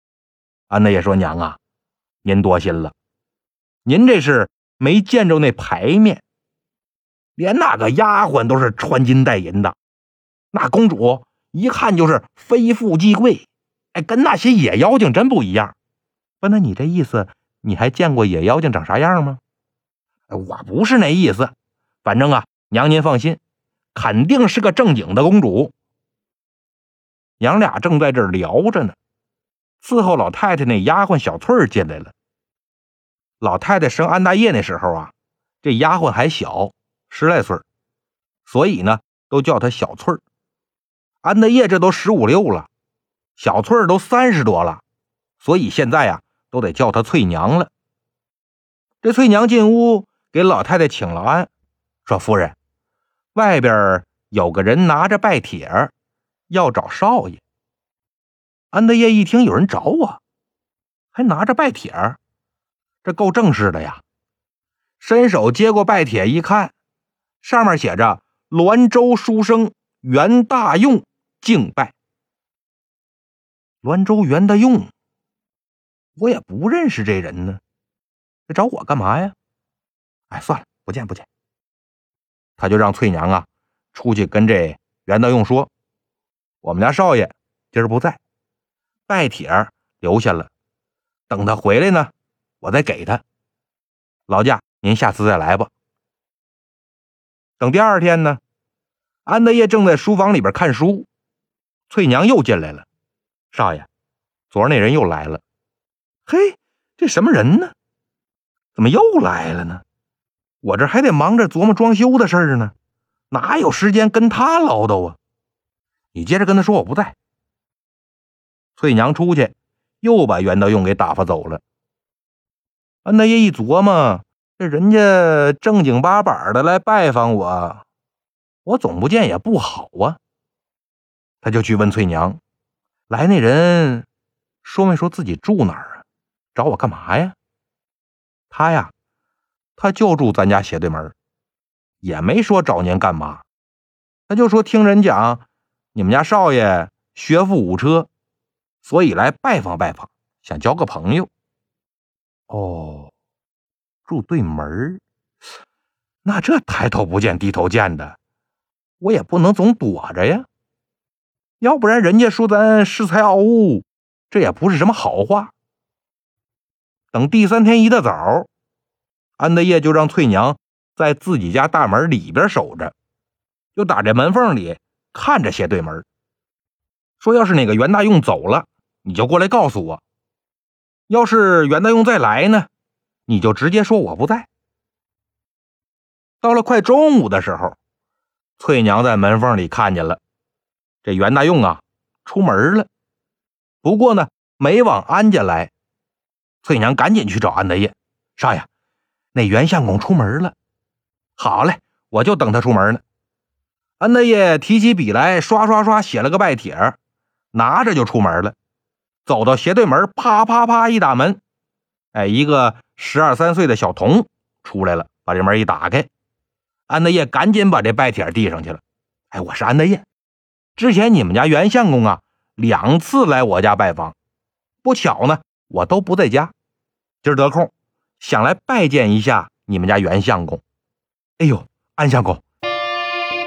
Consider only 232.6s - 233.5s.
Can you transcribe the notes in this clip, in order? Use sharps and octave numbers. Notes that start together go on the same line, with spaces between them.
F4 D5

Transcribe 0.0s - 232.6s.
安大爷说：“娘啊，您多心了，您这是没见着那牌面，连那个丫鬟都是穿金戴银的，那公主一看就是非富即贵，哎，跟那些野妖精真不一样。不，那你这意思，你还见过野妖精长啥样吗？我不是那意思，反正啊，娘您放心，肯定是个正经的公主。娘俩正在这儿聊着呢，伺候老太太那丫鬟小翠儿进来了。老太太生安大业那时候啊，这丫鬟还小，十来岁，所以呢，都叫她小翠儿。安德业这都十五六了，小翠儿都三十多了，所以现在呀。都得叫她翠娘了。这翠娘进屋给老太太请了安，说：“夫人，外边有个人拿着拜帖，要找少爷。”安德业一听有人找我，还拿着拜帖，这够正式的呀！伸手接过拜帖一看，上面写着“滦州书生袁大用敬拜”。滦州袁大用。我也不认识这人呢，他找我干嘛呀？哎，算了，不见不见。他就让翠娘啊出去跟这袁大用说：“我们家少爷今儿不在，拜帖留下了，等他回来呢，我再给他。劳驾您下次再来吧。”等第二天呢，安德业正在书房里边看书，翠娘又进来了：“少爷，昨儿那人又来了。”嘿，这什么人呢？怎么又来了呢？我这还得忙着琢磨装修的事儿呢，哪有时间跟他唠叨啊？你接着跟他说我不在。翠娘出去，又把袁德用给打发走了。安大爷一琢磨，这人家正经八百的来拜访我，我总不见也不好啊。他就去问翠娘，来那人说没说自己住哪儿啊？找我干嘛呀？他呀，他就住咱家斜对门，也没说找您干嘛。他就说听人讲，你们家少爷学富五车，所以来拜访拜访，想交个朋友。哦，住对门那这抬头不见低头见的，我也不能总躲着呀。要不然人家说咱恃才傲物，这也不是什么好话。等第三天一大早，安德业就让翠娘在自己家大门里边守着，就打这门缝里看着斜对门，说：“要是哪个袁大用走了，你就过来告诉我；要是袁大用再来呢，你就直接说我不在。”到了快中午的时候，翠娘在门缝里看见了这袁大用啊，出门了，不过呢，没往安家来。翠娘赶紧去找安德业少爷，那袁相公出门了。好嘞，我就等他出门呢。安德业提起笔来，刷刷刷写了个拜帖，拿着就出门了。走到斜对门，啪啪啪一打门，哎，一个十二三岁的小童出来了，把这门一打开。安德业赶紧把这拜帖递上去了。哎，我是安德业，之前你们家袁相公啊两次来我家拜访，不巧呢。我都不在家，今儿得空，想来拜见一下你们家袁相公。哎呦，安相公，